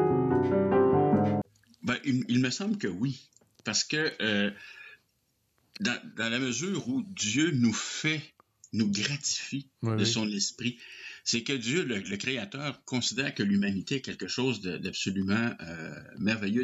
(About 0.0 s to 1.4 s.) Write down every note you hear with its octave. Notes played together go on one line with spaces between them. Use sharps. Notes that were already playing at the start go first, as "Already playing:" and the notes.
Already playing: F2 D#3 F#3 F#4 G#4
C3
G2 F#4
G3
C4 G4
D3
G#2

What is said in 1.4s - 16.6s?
ben, il, il me semble que oui, parce que euh, dans, dans la mesure où Dieu nous fait, nous gratifie oui, de oui. son esprit, c'est que Dieu, le, le Créateur, considère que l'humanité est quelque chose d'absolument euh, merveilleux,